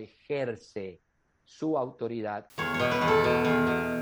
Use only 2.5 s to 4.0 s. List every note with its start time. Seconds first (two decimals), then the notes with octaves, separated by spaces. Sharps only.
2.58 E2 C#5
2.74 C#5
2.79 B2
2.91 B4
3.01 E2
3.08 A4
3.24 B2
3.45 E2
3.67 B2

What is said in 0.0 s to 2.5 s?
ejerce su autoridad